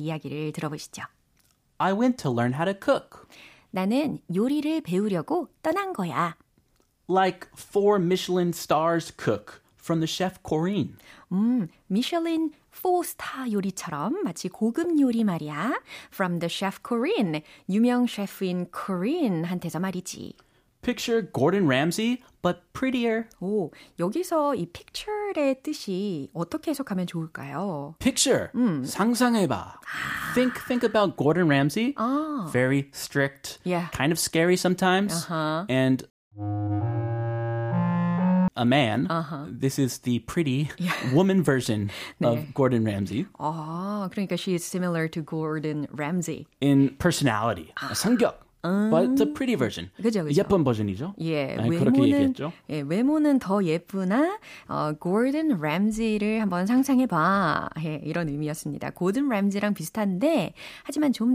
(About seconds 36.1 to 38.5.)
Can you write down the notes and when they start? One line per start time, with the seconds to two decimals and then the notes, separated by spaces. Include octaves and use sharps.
36.34 G#2
36.69 G#2
36.81 A#2
37.72 F3
38.19 F#3